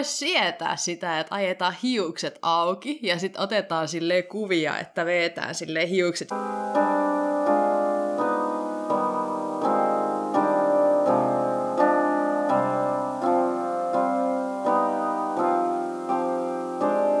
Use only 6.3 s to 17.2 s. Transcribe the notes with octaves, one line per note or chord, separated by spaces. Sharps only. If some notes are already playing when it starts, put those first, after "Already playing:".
Already playing: G#3 C4 G4 B4
G3 D4 G#4
G#3 D4 F4
B3 D#4 B4
D#3 G3 B3
D#3 G#3 C4 F4
D#3 G3 D4 G4
C3 F3 G#3 C4
F3 G#3 D4
C3 G3 C4
F3 C4 F4
G3 C4 F4
G3 B3 D#4 G4
F3 C4 F4
F3 C4 G4
G#3 D4 G4 C5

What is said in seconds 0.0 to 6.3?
sietää sitä, että ajetaan hiukset auki ja sitten otetaan sille kuvia, että vetään sille hiukset